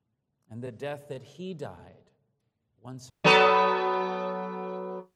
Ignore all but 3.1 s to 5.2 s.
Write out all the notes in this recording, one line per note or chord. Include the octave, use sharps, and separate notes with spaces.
F#3 B3 A4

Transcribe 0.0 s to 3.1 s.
and the death that He died once